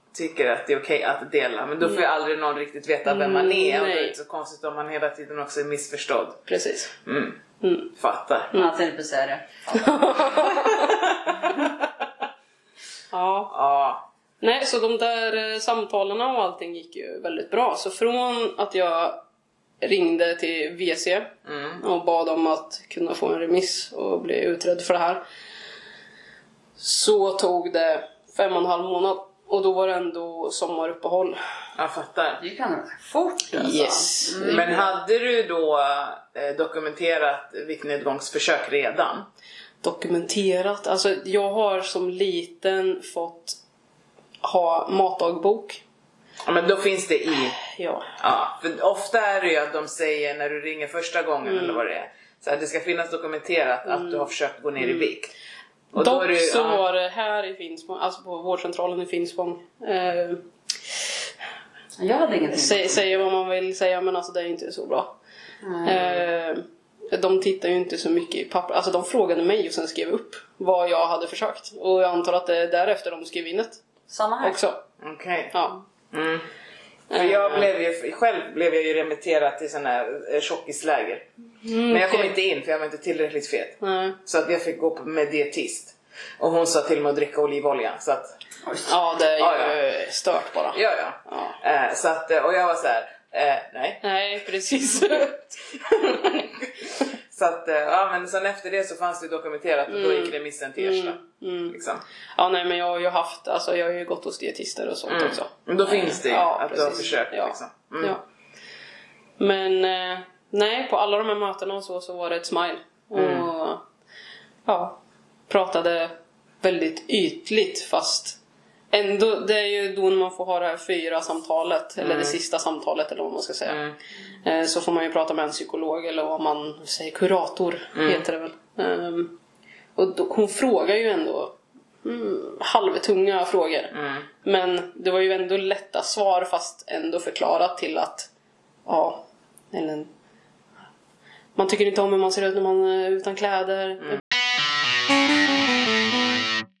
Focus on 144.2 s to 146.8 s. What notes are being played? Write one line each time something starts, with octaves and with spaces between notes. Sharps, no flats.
B3
D3
B2
A2 C#4
D4
G2
C#4
B2
A2
B3
A2 A3
B3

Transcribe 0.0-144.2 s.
tycker att det är okej att dela. Men då får ju aldrig någon riktigt veta vem man är. Och det är inte så konstigt om man hela tiden också är missförstådd. precis. Mm. Mm. Fattar. Jag tänkte säga det. Ja. Ja. Nej, så de där eh, samtalen och allting gick ju väldigt bra. Så från att jag ringde till WC Mm. och bad om att kunna få en remiss och bli utredd för det här. Så tog det fem och en halv månad och då var det ändå sommaruppehåll. Jag fattar. Det gick ganska fort alltså. Yes. Men hade du då eh, dokumenterat viktnedgångsförsök redan? Dokumenterat. Alltså jag har som liten fått ha matdagbok. Ja, men då finns det i. Ja. Ja, för ofta är det ju att de säger när du ringer första gången eller vad det är. Så att det ska finnas dokumenterat att du har försökt gå ner i vikt. Och då Dock är det, så ja, var det här i Finspång, alltså på vårdcentralen i Finspång. Eh, Jag hade ingenting. Sä, säga vad man vill säga men alltså det är inte så bra. Eh, de tittar ju inte så mycket i papper. Alltså de frågade mig och sen skrev upp vad jag hade försökt. Och jag antar att det är därefter de skrev in ett Samma här. också. okej. Ja. Mm. För jag blev ju, själv blev jag ju remitterad till sådana här eh, tjockisläger. Men jag kom okej. inte in för jag var inte tillräckligt fet. Nej. Så att jag fick gå på med dietist. Och hon sa till mig att dricka olivolja. Så att. Ja, det är ju Ja, stört bara. ja ja. Ja. Eh, så att, eh, och jag var så här, eh, nej. Nej, precis. Så att, eh, ja men sen efter det så fanns det dokumenterat och då gick remissen till Ersta. mm. Liksom. ja, nej men jag har ju haft, alltså jag har ju gått hos dietister och sånt Mm. också. Men då finns det ju Ja, att du har precis. försökt. Ja. Liksom. Mm. Ja. Men eh, nej, på alla de här mötena och så, så var det ett smile. Mm. Och ja, pratade väldigt ytligt fast ändå, det är ju då man får ha det här fyra samtalet, eller det sista samtalet eller vad man ska säga. Mm. Eh, så får man ju prata med en psykolog eller vad man säger, kurator Mm. heter det väl. Ehm, och då, hon frågar ju ändå mm, halvtunga frågor. Mm. Men det var ju ändå lätta svar fast ändå förklarat till att ja, eller man tycker inte om hur man ser ut när man är utan kläder.